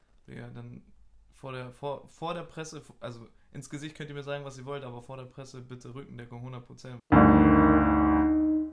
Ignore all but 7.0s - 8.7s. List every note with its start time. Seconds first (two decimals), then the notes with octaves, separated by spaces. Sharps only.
7.12 G1 D2 D#3
7.85 D#4